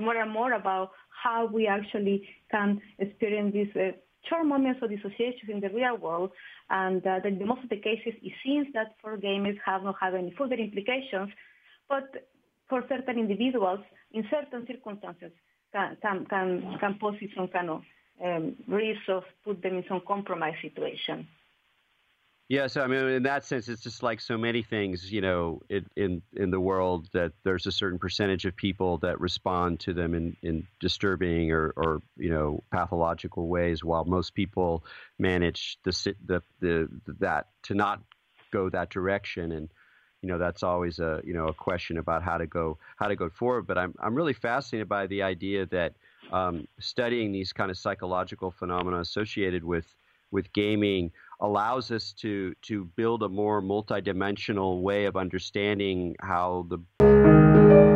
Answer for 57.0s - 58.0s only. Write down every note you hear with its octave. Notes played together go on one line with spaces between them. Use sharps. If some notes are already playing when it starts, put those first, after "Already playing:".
Already playing: C#2 G#3
D#3
G#3
D5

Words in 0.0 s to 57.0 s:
more and more about how we actually can experience this uh, short moments of dissociation in the real world and uh, in most of the cases, it seems that for gamers have not had any further implications, but for certain individuals, in certain circumstances, can, can, can, can pose some kind of um, risk of put them in some compromised situation. Yeah, so I mean, in that sense, it's just like so many things, you know, in in, in the world that there's a certain percentage of people that respond to them in, in disturbing or, or you know pathological ways, while most people manage the sit the the that to not go that direction, and you know that's always a you know a question about how to go how to go forward. But I'm I'm really fascinated by the idea that um, studying these kind of psychological phenomena associated with with gaming allows us to to build a more multidimensional way of understanding how the